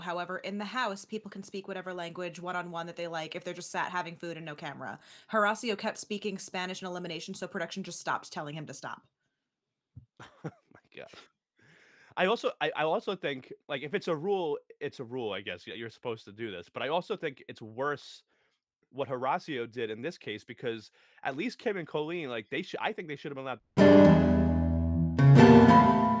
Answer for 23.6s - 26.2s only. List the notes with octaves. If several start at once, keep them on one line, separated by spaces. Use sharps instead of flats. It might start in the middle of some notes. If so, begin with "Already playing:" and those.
G3 G#3 D4
E2
C#3
E2 A#2 A#3 B3 G4 A5
A3 F5 B5